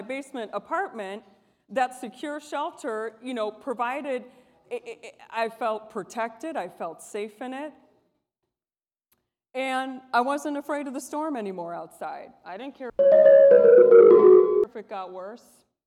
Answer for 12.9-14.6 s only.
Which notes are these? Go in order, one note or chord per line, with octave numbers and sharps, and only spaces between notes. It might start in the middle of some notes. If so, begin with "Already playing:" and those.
C#5
D#5
C#5
B4
A#4
F#4
A#4
G#4
F#4
G#4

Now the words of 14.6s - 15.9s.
if it got worse.